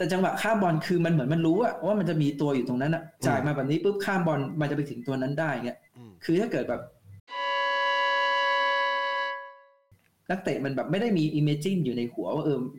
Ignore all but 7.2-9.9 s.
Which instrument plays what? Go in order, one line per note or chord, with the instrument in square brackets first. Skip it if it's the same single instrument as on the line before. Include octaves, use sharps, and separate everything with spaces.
[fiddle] C#5 B5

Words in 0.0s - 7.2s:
แต่จังหวะข้ามบอลคือมันเหมือนมันรู้อะว่ามันจะมีตัวอยู่ตรงนั้นอะจ่ายมาแบบนี้ปุ๊บข้ามบอลมันจะไปถึงตัวนั้นได้เงี้ยอืมคือถ้าเกิดแบบ